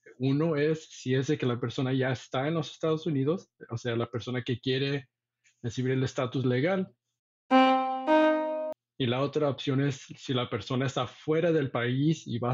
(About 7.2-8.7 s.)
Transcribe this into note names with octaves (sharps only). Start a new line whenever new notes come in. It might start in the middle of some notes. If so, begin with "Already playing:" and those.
C4
D#4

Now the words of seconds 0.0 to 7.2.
Uno es si es de que la persona ya está en los Estados Unidos, o sea, la persona que quiere recibir el estatus legal.